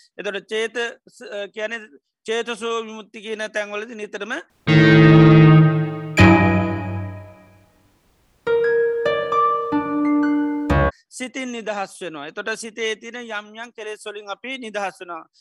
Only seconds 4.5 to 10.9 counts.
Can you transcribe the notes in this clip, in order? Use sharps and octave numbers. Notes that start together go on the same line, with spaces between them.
A2 D#3
G2 F#3 E4 D#5 G#5 D7
A#4
G#6
D5
D6
D4
C7
F#6
C#2